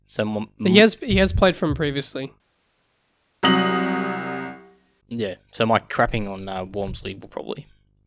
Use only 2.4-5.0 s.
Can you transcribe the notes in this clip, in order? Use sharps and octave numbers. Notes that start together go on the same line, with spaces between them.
C2 F#3 D#6 A#6 F#7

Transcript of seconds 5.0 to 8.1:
yeah. So my crapping on uh, Walmsley will probably,